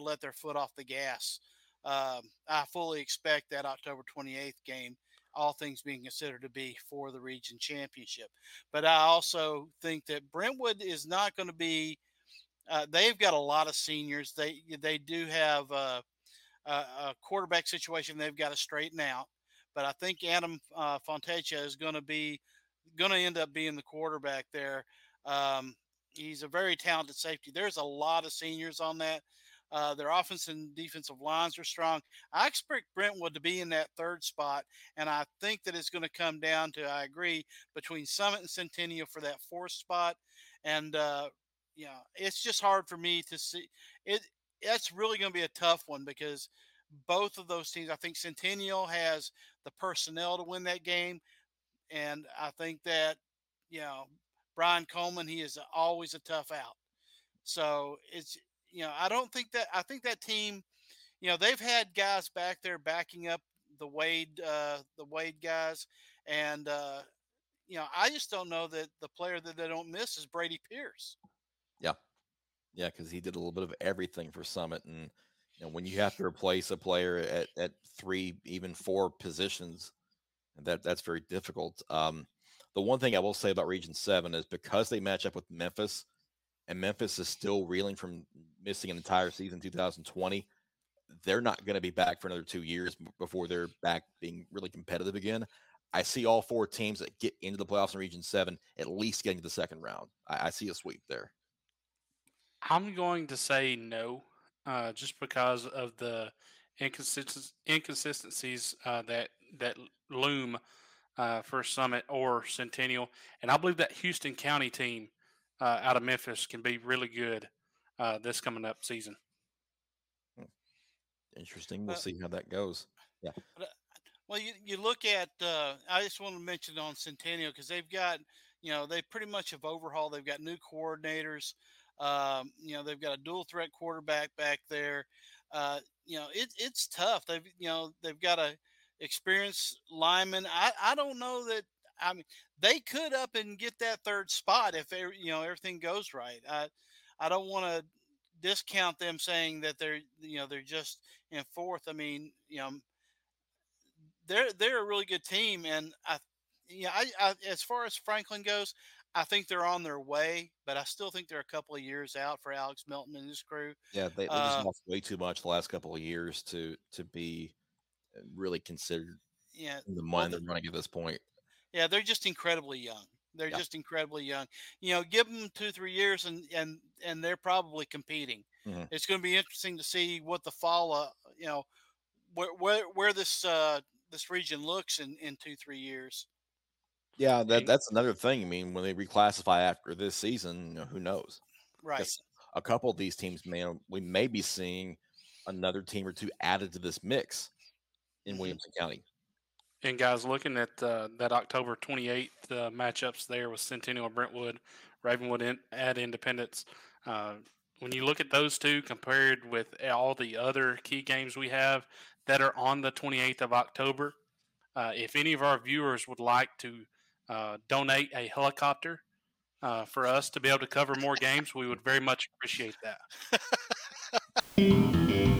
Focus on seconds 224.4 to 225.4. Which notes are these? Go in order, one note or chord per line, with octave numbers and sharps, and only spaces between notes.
G3
E1
E2
G2
B1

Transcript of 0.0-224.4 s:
to let their foot off the gas. Um, I fully expect that October 28th game, all things being considered, to be for the region championship. But I also think that Brentwood is not going to be. Uh, they've got a lot of seniors. They they do have. Uh, a quarterback situation they've got to straighten out. But I think Adam uh, is going to be going to end up being the quarterback there. Um, he's a very talented safety. There's a lot of seniors on that. Uh, their offensive and defensive lines are strong. I expect Brentwood to be in that third spot, and I think that it's going to come down to I agree between Summit and Centennial for that fourth spot. And uh, know, it's just hard for me to see it that's really going to be a tough one because both of those teams, I think Centennial has the personnel to win that game. And I think that, you know, Brian Coleman, he is always a tough out. So it's, you know, I don't think that, I think that team, you know, they've had guys back there backing up the Wade, uh, the Wade guys. And, uh, you know, I just don't know that the player that they don't miss is Brady Pierce. Yeah. Because he did a little bit of everything for Summit, and you know when you have to replace a player at, at three, even four positions, that that's very difficult. Um, the one thing I will say about Region Seven is because they match up with Memphis, and Memphis is still reeling from missing an entire season 2020. They're not going to be back for another two years before they're back being really competitive again. I see all four teams that get into the playoffs in Region Seven at least getting to the second round. I, I see a sweep there. I'm going to say no, uh, just because of the inconsistencies uh, that that loom uh, for Summit or Centennial, and I believe that Houston County team uh, out of Memphis can be really good uh, this coming up season. Hmm. Interesting. We'll see how that goes. Yeah. Well, you, you look at, uh, I just want to mention on Centennial because they've got, you know, they pretty much have overhauled. They've got new coordinators. Um, you know, they've got a dual threat quarterback back there. Uh, you know, it, it's tough. They've, you know, they've got a experienced lineman. I, I don't know that. I mean, they could up and get that third spot if you know everything goes right. I, I don't want to discount them saying that they're you know they're just in fourth. I mean, you know, they're they're a really good team, and I yeah, I, I as far as Franklin goes, I think they're on their way, but I still think they're a couple of years out for Alex Milton and his crew. Yeah, they, they just uh, lost way too much the last couple of years to to be uh, really considered. Yeah, the well, they're running at this point. Yeah, they're just incredibly young. They're yeah. just incredibly young. You know, give them two, three years, and and and they're probably competing. Mm-hmm. It's going to be interesting to see what the fall, you know, where where, where this uh, this region looks in in two, three years. Yeah, that that's another thing. I mean, when they reclassify after this season, you know, who knows? Right. A couple of these teams, man, we may be seeing another team or two added to this mix in mm-hmm. Williamson County. And guys, looking at uh, that October 28th uh, matchups there with Centennial Brentwood, Ravenwood in, at Independence, uh, when you look at those two compared with all the other key games we have that are on the 28th of October, uh, if any of our viewers would like to uh, donate a helicopter uh, for us to be able to cover more games, we would very much appreciate that.